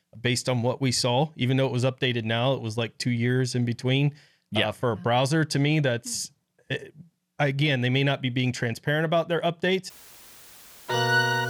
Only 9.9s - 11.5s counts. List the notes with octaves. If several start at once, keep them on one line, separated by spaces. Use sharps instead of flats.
B2 A#3 A#5 F#6